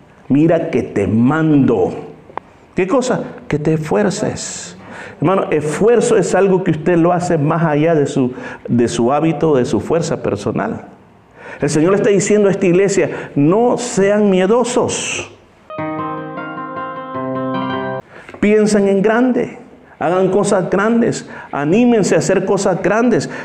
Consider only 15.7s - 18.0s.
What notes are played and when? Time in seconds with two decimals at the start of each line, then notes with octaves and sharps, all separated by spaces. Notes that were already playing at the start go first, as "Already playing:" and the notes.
Already playing: D#5
15.78 D#3
15.98 C4
16.17 C4
16.37 D#3 F5
16.57 C4
16.76 C4 F5
16.96 C4
17.14 C3
17.35 C4
17.54 G3 G5
17.62 F5
17.70 C3 G5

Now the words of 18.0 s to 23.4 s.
Piensen en grande. Hagan cosas grandes, anímense a hacer cosas grandes